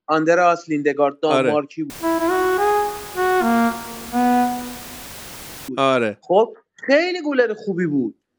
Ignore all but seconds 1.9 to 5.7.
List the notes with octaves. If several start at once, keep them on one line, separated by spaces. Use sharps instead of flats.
E4
E4
F#4
G#4
F#4
A#3
B3